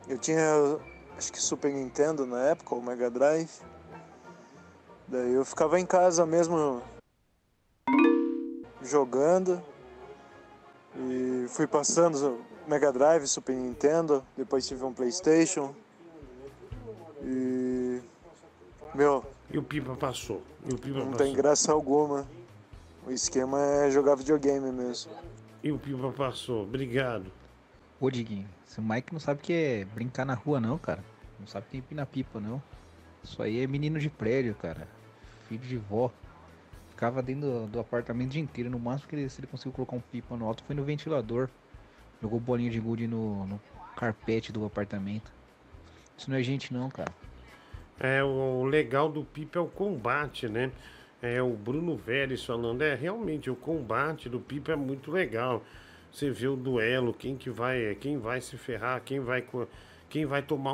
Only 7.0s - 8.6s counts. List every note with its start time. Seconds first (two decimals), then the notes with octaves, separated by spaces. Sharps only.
7.88 C4
7.93 D4
7.99 E4
8.04 A#4